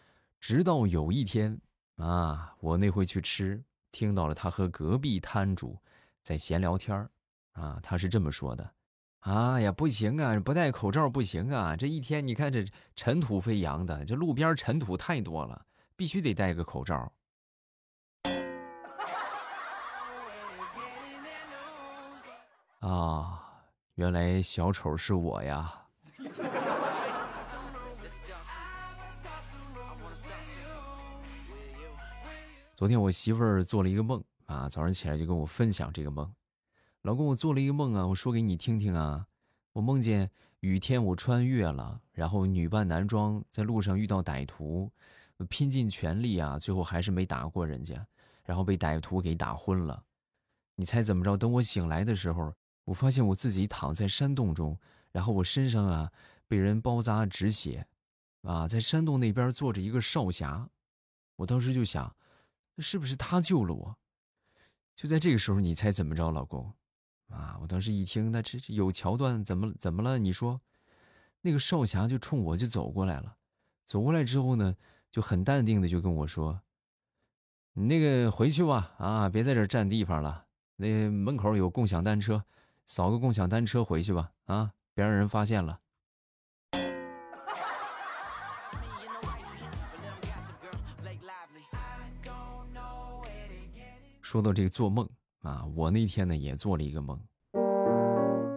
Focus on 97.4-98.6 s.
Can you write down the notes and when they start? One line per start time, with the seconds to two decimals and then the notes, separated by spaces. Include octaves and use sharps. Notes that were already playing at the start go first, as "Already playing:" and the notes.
97.55 G3 A#3
97.86 A#2
98.16 C#4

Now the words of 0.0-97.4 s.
直到有一天。啊，我那回去吃，听到了他和隔壁摊主在闲聊天啊，他是这么说的：“哎呀，不行啊，不戴口罩不行啊，这一天你看这尘土飞扬的，这路边尘土太多了，必须得戴个口罩。”啊，原来小丑是我呀！昨天我媳妇儿做了一个梦啊，早上起来就跟我分享这个梦。老公，我做了一个梦啊，我说给你听听啊。我梦见雨天我穿越了，然后女扮男装，在路上遇到歹徒，拼尽全力啊，最后还是没打过人家，然后被歹徒给打昏了。你猜怎么着？等我醒来的时候，我发现我自己躺在山洞中，然后我身上啊被人包扎止血，啊，在山洞那边坐着一个少侠。我当时就想。是不是他救了我？就在这个时候，你猜怎么着，老公？啊！我当时一听，那这这有桥段，怎么怎么了？你说，那个少侠就冲我就走过来了，走过来之后呢，就很淡定的就跟我说：“你那个回去吧，啊，别在这占地方了。那门口有共享单车，扫个共享单车回去吧，啊，别让人发现了。”说到这个做梦啊，我那天呢也做了一个梦，